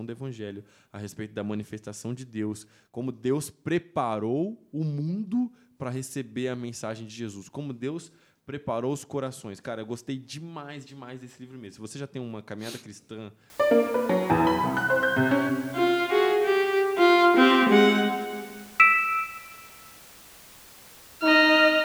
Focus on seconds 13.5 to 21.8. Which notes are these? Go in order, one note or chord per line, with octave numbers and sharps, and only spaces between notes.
D5
A#3
B4
F#3
E2
B5
C2
F#6
C5
G6
C3
C#4
F4
F#4 G#4
G4
F4
C4 G4
G#3 F#5
E6 B6 D7 E7
D#4 D#5 F6